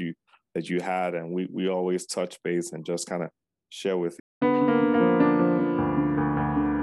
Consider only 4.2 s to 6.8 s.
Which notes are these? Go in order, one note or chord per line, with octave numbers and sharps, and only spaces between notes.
D3 B3
D3
A#3
D3
A#3
F3
D3 D4
F3
F3
D2
D3
D2
D2
D3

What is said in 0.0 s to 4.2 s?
you that you had. And we, we always touch base and just kind of share with